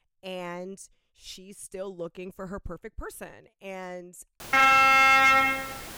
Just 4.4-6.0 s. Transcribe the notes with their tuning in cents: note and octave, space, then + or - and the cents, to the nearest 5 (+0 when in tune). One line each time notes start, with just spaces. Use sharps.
C4 +40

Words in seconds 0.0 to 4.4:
and she's still looking for her perfect person. And